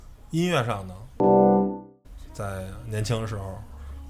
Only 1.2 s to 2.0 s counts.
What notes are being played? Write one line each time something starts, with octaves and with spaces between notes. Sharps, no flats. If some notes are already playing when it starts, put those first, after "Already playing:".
Already playing: C2 C3 G3 B3 D4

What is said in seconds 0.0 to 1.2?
音乐上呢，